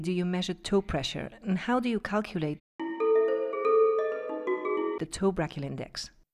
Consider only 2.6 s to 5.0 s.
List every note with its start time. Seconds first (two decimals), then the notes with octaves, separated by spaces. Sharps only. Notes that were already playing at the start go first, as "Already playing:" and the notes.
2.80 E4
3.00 A4
3.15 E5
3.28 C5
3.53 G#4
3.65 A4
3.99 D#5
4.12 B4
4.29 D#4
4.47 F#4
4.65 G#4
4.77 E4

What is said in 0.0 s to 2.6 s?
do you measure toe pressure and how do you calculate